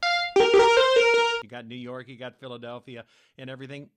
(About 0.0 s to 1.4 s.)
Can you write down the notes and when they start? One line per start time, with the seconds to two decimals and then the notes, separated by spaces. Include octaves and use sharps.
0.03 F5
0.36 G4
0.40 A#4
0.54 G4
0.59 A#4
0.77 C5
0.96 A#4
1.14 A#4